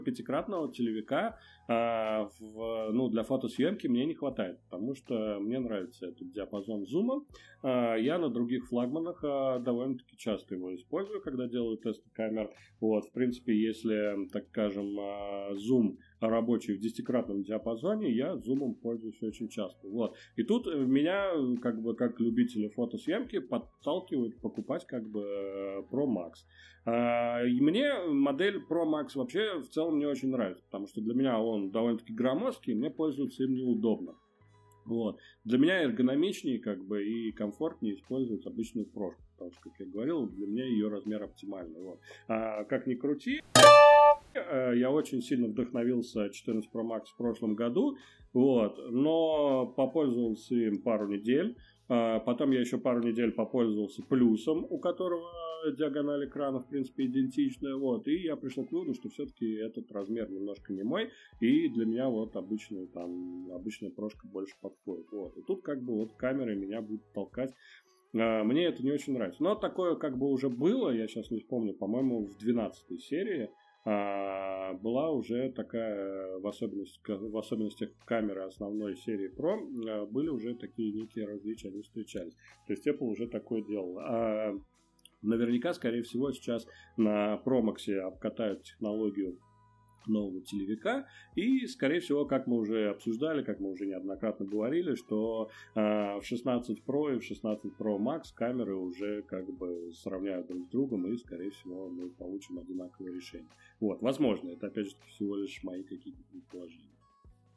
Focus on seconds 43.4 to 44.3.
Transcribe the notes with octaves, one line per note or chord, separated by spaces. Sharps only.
D5 D#5 G5 A5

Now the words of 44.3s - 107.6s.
э, я очень сильно вдохновился 14 Pro Max в прошлом году, вот, но попользовался им пару недель, потом я еще пару недель попользовался плюсом, у которого диагональ экрана, в принципе, идентичная. Вот, и я пришел к выводу, что все-таки этот размер немножко не мой, и для меня вот обычная, там, обычная прошка больше подходит. Вот. И тут как бы вот камеры меня будут толкать а, мне это не очень нравится. Но такое как бы уже было, я сейчас не вспомню, по-моему, в 12 серии а, была уже такая, в, особенности, в особенностях камеры основной серии Pro, а, были уже такие некие различия, они встречались. То есть Apple уже такое делал. А наверняка, скорее всего, сейчас на Max обкатают технологию нового телевика. И, скорее всего, как мы уже обсуждали, как мы уже неоднократно говорили, что э, в 16 Pro и в 16 Pro Max камеры уже как бы сравняют друг с другом, и, скорее всего, мы получим одинаковое решение. Вот, возможно, это, опять же, всего лишь мои какие-то предположения.